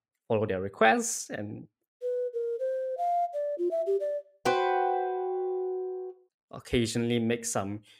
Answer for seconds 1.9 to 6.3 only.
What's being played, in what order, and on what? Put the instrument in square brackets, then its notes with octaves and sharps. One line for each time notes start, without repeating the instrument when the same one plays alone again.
[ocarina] B4
A#4
C5
F5
D5
F4
E5
G4
D5
[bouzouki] F#4 B4 C5 G5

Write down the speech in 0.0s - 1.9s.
follow their requests and